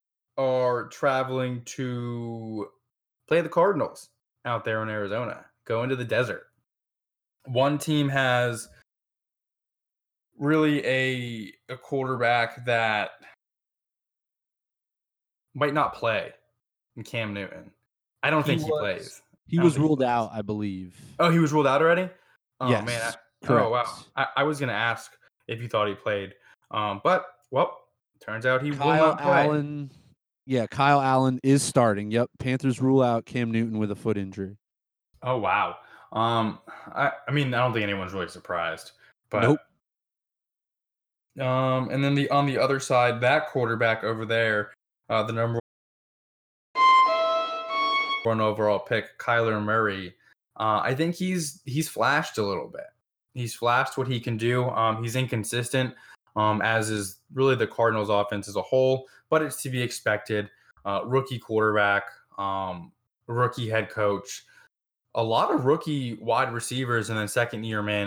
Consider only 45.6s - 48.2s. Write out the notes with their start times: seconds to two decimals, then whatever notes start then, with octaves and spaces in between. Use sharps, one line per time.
46.77 C6
47.09 E5
47.71 C#6